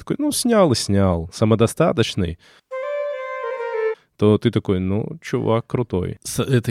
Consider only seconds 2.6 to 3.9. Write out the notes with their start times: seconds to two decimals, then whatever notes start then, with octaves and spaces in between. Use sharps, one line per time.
2.71 C5
2.83 D5
3.13 C5
3.43 A#4
3.51 C5
3.58 A#4
3.74 A4